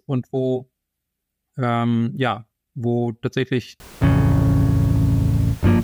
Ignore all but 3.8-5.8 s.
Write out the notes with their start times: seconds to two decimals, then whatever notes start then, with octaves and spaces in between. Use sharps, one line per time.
4.01 D1 A1 F2 C#3
5.63 F#1 G2 F3 A#3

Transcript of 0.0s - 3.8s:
und wo ähm, ja, wo tatsächlich